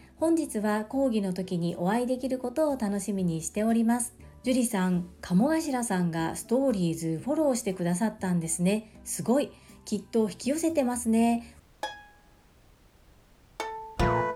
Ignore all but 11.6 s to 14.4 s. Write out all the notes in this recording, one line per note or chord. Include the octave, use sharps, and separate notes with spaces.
G#5
A4
A#2 F3 A3 A#3 F4 B4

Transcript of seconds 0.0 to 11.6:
本日は講義の時にお会いできることを楽しみにしております。樹里さん、鴨頭さんがストーリーズフォローしてくださったんですね。すごい。きっと引き寄せてますね。